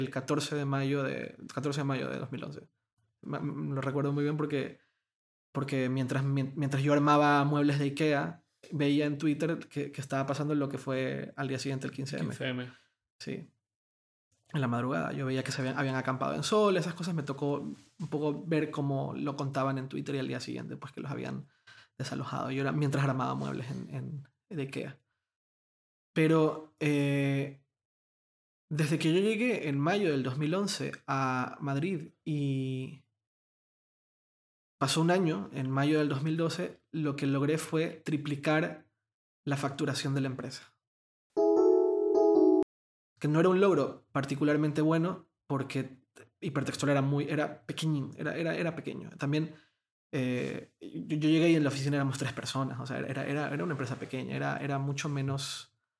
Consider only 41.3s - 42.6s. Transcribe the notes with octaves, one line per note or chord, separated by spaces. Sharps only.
E4 G#4
F#4 A4
E4 G#4
D#4 F#4